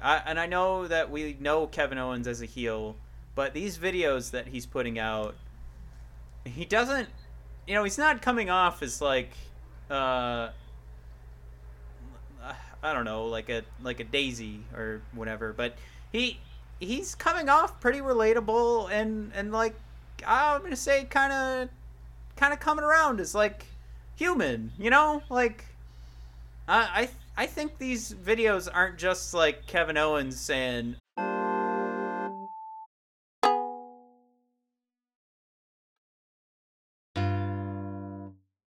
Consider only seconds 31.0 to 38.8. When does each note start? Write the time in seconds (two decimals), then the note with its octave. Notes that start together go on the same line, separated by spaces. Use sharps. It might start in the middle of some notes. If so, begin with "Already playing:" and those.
31.18 G3 A#3 D4 F4 C5 A5
33.43 B3 G#4
37.16 G2 F4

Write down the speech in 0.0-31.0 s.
I, and I know that we know Kevin Owens as a heel, but these videos that he's putting out, he doesn't, you know, he's not coming off as like, uh, I don't know, like a like a Daisy or whatever, but he he's coming off pretty relatable and and like I'm gonna say kind of kind of coming around as like human, you know, like I I I think these videos aren't just like Kevin Owens saying,